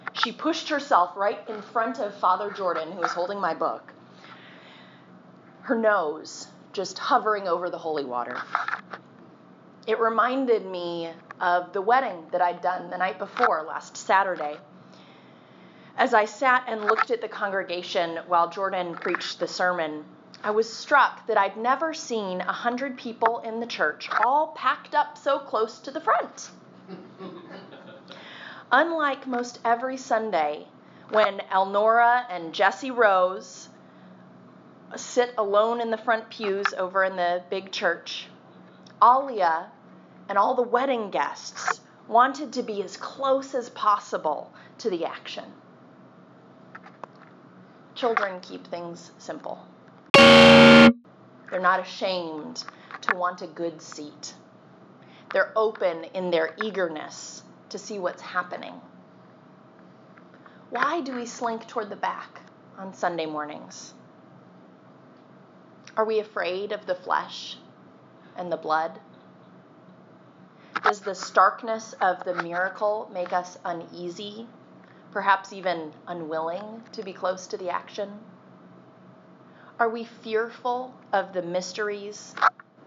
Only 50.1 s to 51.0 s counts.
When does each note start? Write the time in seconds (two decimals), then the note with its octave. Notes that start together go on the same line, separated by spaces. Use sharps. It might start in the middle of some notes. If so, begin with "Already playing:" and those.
50.15 A#3 C#5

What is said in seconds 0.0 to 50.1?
She pushed herself right in front of Father Jordan, who was holding my book, her nose just hovering over the holy water. It reminded me of the wedding that I'd done the night before, last Saturday. As I sat and looked at the congregation while Jordan preached the sermon, I was struck that I'd never seen a hundred people in the church all packed up so close to the front. Unlike most every Sunday, when Elnora and Jesse Rose sit alone in the front pews over in the big church, Alia and all the wedding guests wanted to be as close as possible to the action. Children keep things simple.